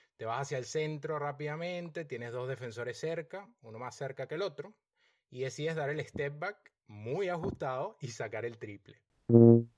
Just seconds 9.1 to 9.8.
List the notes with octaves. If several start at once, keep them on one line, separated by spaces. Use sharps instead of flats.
A#2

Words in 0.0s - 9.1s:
te vas hacia el centro rápidamente, tienes dos defensores cerca, uno más cerca que el otro, y decides dar el step back muy ajustado y sacar el triple.